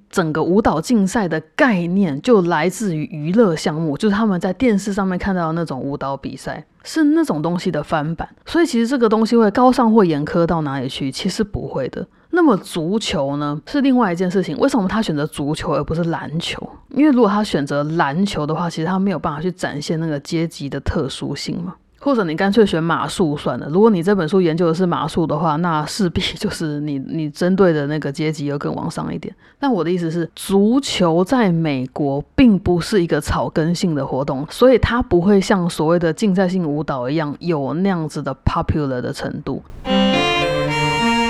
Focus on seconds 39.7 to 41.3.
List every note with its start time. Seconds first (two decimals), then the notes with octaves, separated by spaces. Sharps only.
39.86 G3 C4
40.13 D3 F4
40.42 C5
40.70 A#4
40.98 A#3